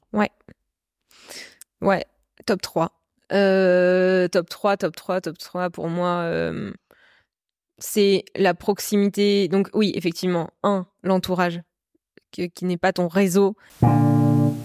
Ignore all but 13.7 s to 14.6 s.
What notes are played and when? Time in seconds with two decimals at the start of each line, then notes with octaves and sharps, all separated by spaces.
13.82 A#2 D3